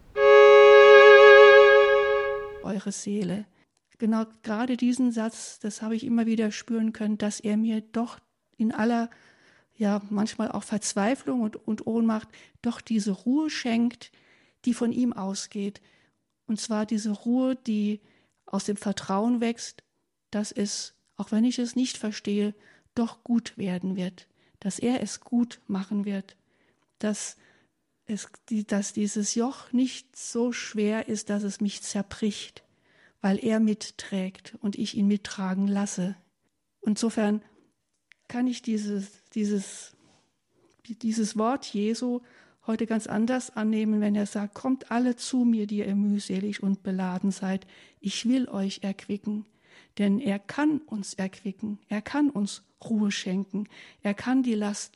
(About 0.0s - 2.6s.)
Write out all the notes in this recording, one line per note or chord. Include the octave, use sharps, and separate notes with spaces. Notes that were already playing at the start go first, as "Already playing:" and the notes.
G#4 C#5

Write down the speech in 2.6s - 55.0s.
eure Seele. Genau gerade diesen Satz, das habe ich immer wieder spüren können, dass er mir doch in aller, ja, manchmal auch Verzweiflung und, und Ohnmacht doch diese Ruhe schenkt, die von ihm ausgeht. Und zwar diese Ruhe, die aus dem Vertrauen wächst, dass es, auch wenn ich es nicht verstehe, doch gut werden wird, dass er es gut machen wird, dass es, dass dieses Joch nicht so schwer ist, dass es mich zerbricht, weil er mitträgt und ich ihn mittragen lasse. Insofern kann ich dieses, dieses, dieses Wort Jesu heute ganz anders annehmen, wenn er sagt, kommt alle zu mir, die ihr mühselig und beladen seid, ich will euch erquicken, denn er kann uns erquicken, er kann uns Ruhe schenken, er kann die Last